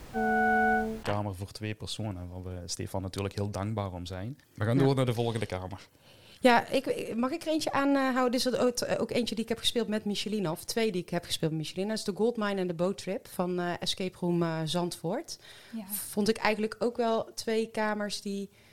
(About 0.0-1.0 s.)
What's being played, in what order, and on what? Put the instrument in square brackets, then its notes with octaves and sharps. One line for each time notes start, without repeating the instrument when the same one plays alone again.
[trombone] A3 [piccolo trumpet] F#5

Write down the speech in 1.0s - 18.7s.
kamer voor twee personen. Waar we Stefan natuurlijk heel dankbaar om zijn. We gaan Ja. door naar de volgende kamer. Ja, ik, mag ik er eentje aanhouden? Dit is dat ook, ook eentje die ik heb gespeeld met Michelin, of twee die ik heb gespeeld met Michelin. Dat is de Goldmine en de Boat Trip van eh, Escape Room eh, Zandvoort. Ja. Vond ik eigenlijk ook wel twee kamers die